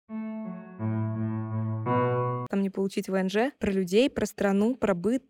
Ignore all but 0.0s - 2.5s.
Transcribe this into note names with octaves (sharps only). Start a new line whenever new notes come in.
A3
F#3
A2
A2
A2
B2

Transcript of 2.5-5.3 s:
там не получить ВНЖ, про людей, про страну, про быт?